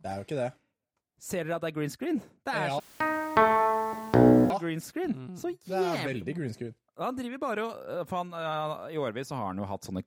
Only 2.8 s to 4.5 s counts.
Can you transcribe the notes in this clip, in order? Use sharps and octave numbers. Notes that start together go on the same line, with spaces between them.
D#4
A3
B1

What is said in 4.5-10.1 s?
så green screen! Så Det er veldig green screen. Han driver bare og øh, For han, øh, I årevis har han jo hatt sånne